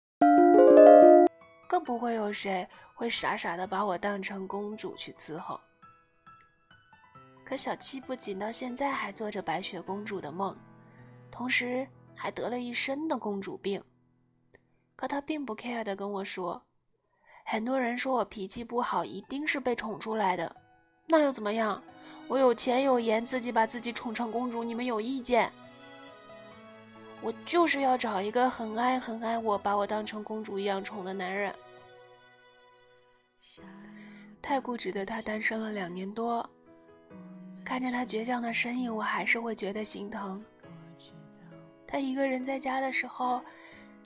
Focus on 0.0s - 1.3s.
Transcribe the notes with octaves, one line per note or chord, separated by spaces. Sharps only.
D4 F5
F4
G#4 C5
D4 D5
D#5
D4 F5
F4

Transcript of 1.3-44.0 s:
更不会有谁会傻傻的把我当成公主去伺候。可小七不仅到现在还做着白雪公主的梦，同时。还得了一身的公主病，可他并不 care 的跟我说：“很多人说我脾气不好，一定是被宠出来的，那又怎么样？我有钱有颜，自己把自己宠成公主，你们有意见？我就是要找一个很爱很爱我，把我当成公主一样宠的男人。”太固执的他单身了两年多，看着他倔强的身影，我还是会觉得心疼。他一个人在家的时候，